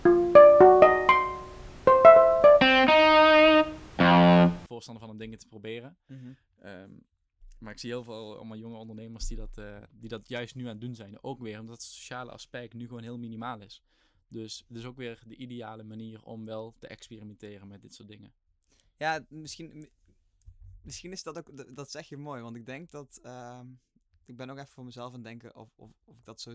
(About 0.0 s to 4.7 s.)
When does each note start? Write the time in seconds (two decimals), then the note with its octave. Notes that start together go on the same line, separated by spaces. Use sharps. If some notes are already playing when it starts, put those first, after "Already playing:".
0.05 F4
0.35 D5
0.61 F#4
0.82 D#5
1.09 C6
1.87 C5
2.05 E5
2.16 C5
2.44 D5
2.61 C4
2.88 D#4
4.00 F2